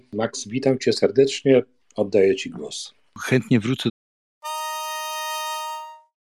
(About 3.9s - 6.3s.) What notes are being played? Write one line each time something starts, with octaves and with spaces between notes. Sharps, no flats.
D#5 A#5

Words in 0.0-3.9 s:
Max, witam cię serdecznie, oddaję ci głos. Chętnie wrócę